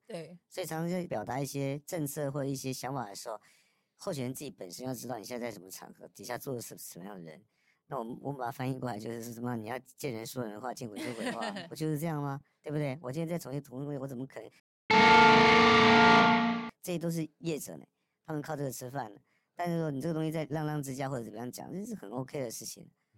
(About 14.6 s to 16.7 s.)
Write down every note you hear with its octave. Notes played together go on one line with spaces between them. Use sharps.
A#3 A4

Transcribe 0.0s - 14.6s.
对，所以常常在表达一些政策或者一些想法的时候，候选人自己本身要知道你现在在什么场合，底下坐的是什么样的人。那我们我们把它翻译过来就是什么？你要见人说人话，见鬼说鬼话， 不就是这样吗？对不对？我今天在重庆土木工业，我怎么可能？